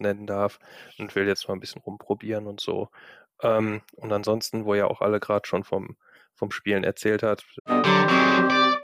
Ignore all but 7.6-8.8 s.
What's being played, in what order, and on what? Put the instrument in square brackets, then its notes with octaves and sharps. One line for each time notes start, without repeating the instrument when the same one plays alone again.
[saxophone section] G2 B2 D3 [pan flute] B3 [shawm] D#5
[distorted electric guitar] D3 [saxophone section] D#3 G3 G4 [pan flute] F#3 [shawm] C5
[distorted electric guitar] F#3 G#3 [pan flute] C4
[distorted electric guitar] D5